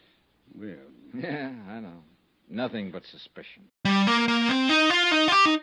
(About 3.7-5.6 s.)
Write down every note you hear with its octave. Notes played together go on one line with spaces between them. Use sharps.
G3
A#3
A#3
C4
D#4
F4
D#4
F4
G4
D#4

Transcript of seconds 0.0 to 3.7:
well, Yeah, I know. Nothing but suspicion.